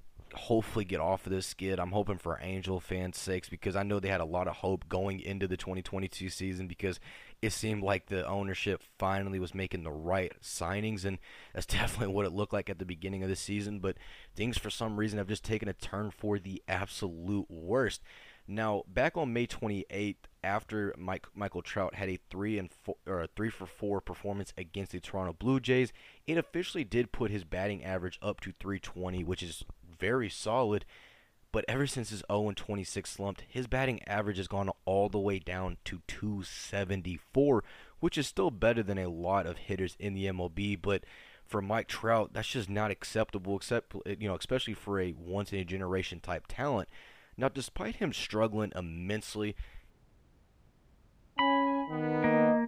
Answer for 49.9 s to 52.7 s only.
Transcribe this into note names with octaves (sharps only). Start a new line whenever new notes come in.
C#4 G#5 B5
D#3 B3
A#3 D#5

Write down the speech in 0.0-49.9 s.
hopefully get off of this skid. I'm hoping for Angel fans' sakes because I know they had a lot of hope going into the 2022 season because it seemed like the ownership finally was making the right signings, and that's definitely what it looked like at the beginning of the season. But things, for some reason, have just taken a turn for the absolute worst. Now, back on May 28th, after Mike, Michael Trout had a three and four, or a three for four performance against the Toronto Blue Jays, it officially did put his batting average up to 320, which is very solid. But ever since his 0 26 slumped, his batting average has gone all the way down to 274, which is still better than a lot of hitters in the MLB. But for Mike Trout, that's just not acceptable, except you know, especially for a once in a generation type talent. Now, despite him struggling immensely,